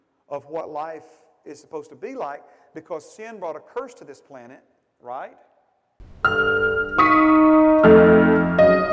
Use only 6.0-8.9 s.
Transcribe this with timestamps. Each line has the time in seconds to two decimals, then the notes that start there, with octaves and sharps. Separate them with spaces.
6.25 G2 A4 F6
6.98 D#4 C#6 D#6 B6
7.84 F2 A3 F6
8.59 C#3 F#3 D#5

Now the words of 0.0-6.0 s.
of what life is supposed to be like because sin brought a curse to this planet, right?